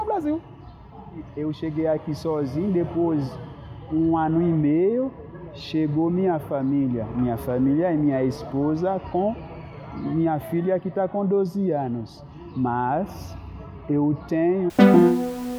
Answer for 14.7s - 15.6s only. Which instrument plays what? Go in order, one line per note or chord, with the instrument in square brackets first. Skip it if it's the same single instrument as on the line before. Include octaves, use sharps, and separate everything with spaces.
[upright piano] G3 [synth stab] B3
[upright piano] F3